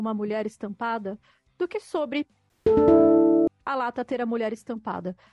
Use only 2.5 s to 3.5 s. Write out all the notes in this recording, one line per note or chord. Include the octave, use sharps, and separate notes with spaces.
A4
D4
E4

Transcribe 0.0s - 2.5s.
uma mulher estampada do que sobre